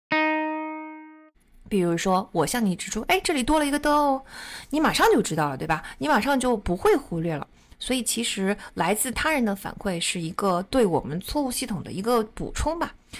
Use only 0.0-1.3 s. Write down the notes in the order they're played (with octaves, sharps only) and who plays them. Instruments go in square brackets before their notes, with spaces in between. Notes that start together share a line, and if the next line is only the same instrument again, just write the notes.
[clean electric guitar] D#4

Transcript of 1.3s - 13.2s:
比如说我向你指出，哎，这里多了一个的哦，你马上就知道了，对吧？你马上就不会忽略了。所以，其实来自他人的反馈是一个对我们错误系统的一个补充吧。